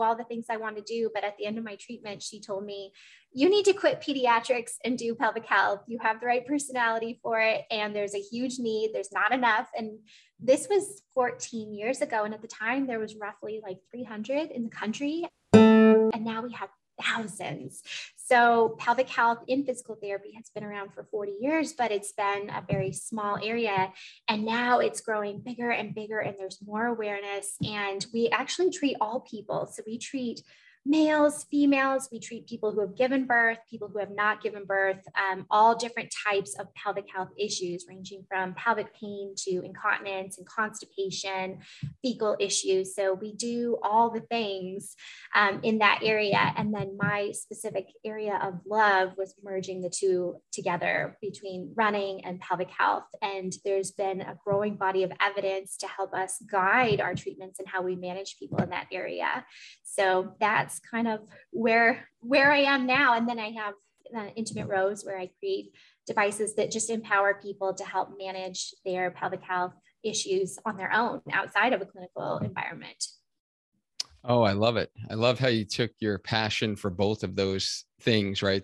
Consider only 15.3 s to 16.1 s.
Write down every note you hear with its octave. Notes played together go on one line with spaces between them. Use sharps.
A3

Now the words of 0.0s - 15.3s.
all the things I want to do. But at the end of my treatment, she told me, you need to quit pediatrics and do pelvic health. You have the right personality for it, and there's a huge need. There's not enough. And this was 14 years ago. And at the time, there was roughly like 300 in the country.